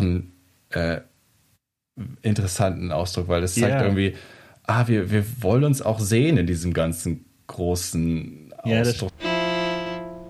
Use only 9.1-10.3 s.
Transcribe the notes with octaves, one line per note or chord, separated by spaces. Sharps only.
F3 E4